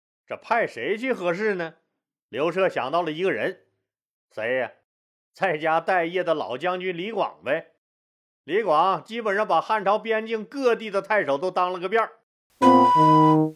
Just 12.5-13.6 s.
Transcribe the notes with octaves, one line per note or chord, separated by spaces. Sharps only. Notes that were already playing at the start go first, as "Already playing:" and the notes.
A#2 B3 C4 B5
D#3